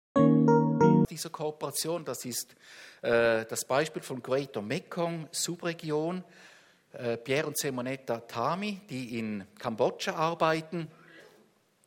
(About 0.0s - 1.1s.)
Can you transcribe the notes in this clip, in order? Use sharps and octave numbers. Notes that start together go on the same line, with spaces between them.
D#3 A#3 C#4 C#5
A#4
D#3 F#3 A#3 A#4